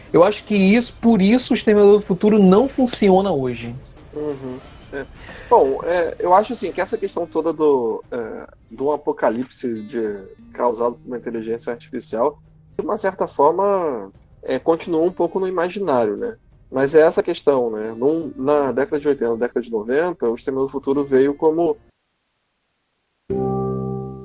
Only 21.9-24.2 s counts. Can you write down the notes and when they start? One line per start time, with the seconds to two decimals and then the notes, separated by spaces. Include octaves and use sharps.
23.30 C2 G4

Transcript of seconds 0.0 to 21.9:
Eu acho que isso, por isso, o Exterminador do Futuro não funciona hoje. Uhum. É. Bom, é, eu acho assim que essa questão toda do, é, do apocalipse de, causado por uma inteligência artificial, de uma certa forma, é, continuou um pouco no imaginário, né? Mas é essa questão, né? Num, na década de 80, na década de 90, o Exterminador do Futuro veio como